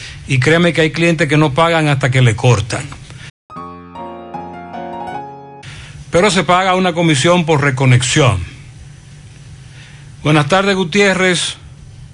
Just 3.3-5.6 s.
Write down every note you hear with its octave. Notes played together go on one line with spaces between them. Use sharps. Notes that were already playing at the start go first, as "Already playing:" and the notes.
D#6
F2 C#6
F3 A#3 C#4 A#5
F2 G#5
F5
F3 A#3 C#4 F#5
A#5
G#5
F#5
C#3 G#5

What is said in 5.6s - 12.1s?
Pero se paga una comisión por reconexión. Buenas tardes, Gutiérrez.